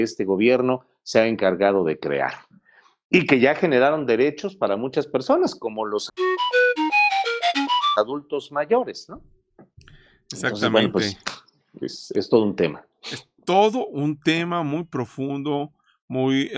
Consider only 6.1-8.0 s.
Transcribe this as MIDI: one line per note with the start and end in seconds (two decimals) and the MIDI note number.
6.17 6.34 66
6.38 6.50 83
6.52 6.71 71
6.76 6.90 63
6.91 7.08 80
7.10 7.23 79
7.25 7.40 70
7.41 7.50 77
7.55 7.65 61
7.68 7.80 83
7.81 7.92 86